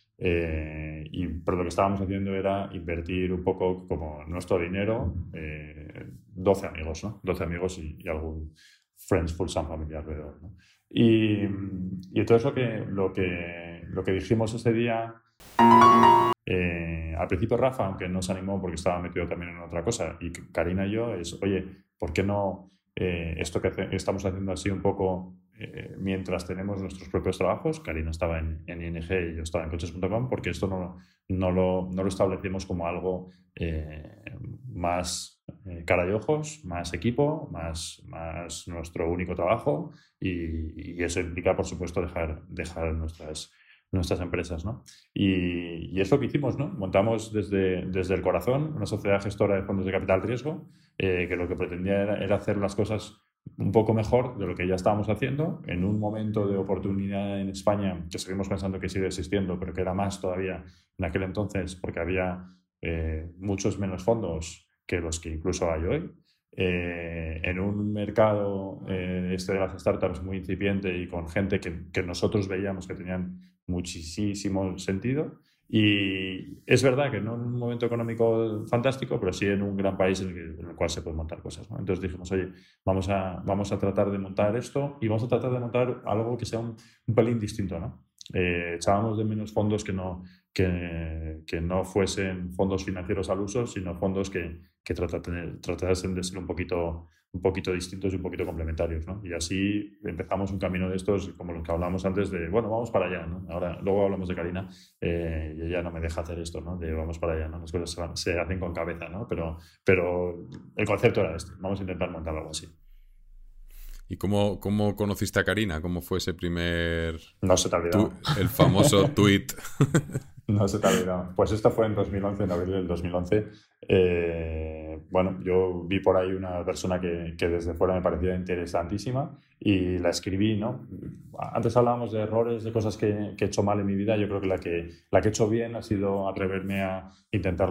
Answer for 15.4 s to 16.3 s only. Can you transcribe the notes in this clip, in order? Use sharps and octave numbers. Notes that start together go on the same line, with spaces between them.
A#2 A#5
B5
C#6
A#2
A#5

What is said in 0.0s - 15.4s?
eh, y, pero lo que estábamos haciendo era invertir un poco como nuestro dinero, 12 eh, amigos, ¿no? 12 amigos y, algún friends full some familiar alrededor, ¿no? Y, y entonces lo que, lo, que, lo que dijimos ese día